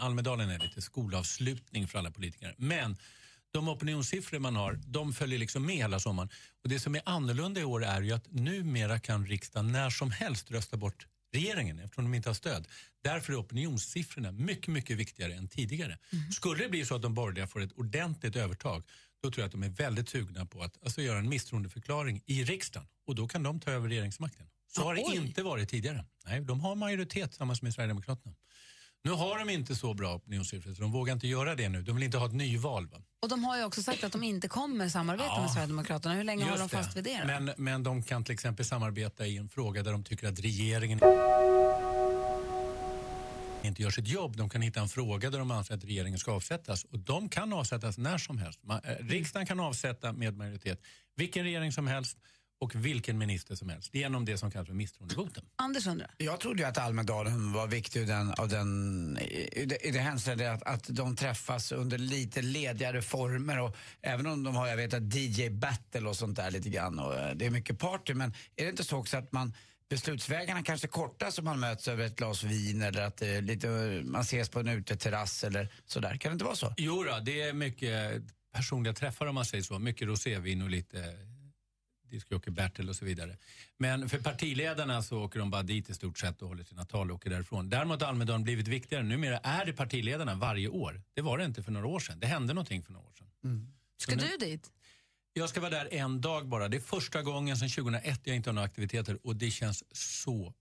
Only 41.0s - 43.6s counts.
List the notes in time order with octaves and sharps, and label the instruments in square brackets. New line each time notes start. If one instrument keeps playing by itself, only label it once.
[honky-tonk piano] F#4 D#5